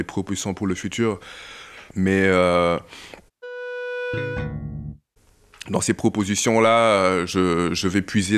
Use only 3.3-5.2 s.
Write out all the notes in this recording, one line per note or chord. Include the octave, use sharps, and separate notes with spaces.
B4
A2 C#3
G#1 D2 A#2